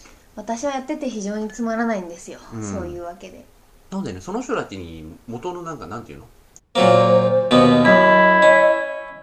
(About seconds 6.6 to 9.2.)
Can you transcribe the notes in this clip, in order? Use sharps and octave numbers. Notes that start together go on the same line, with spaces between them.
A#2 F#3 A#3 C5
D#2 B2 B3
F#2 E4 D#5
C#4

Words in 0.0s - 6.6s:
私はやってて非常につまらないんですよ、うん。そういうわけで。なんでねその人たちに元のなんかなんていうの？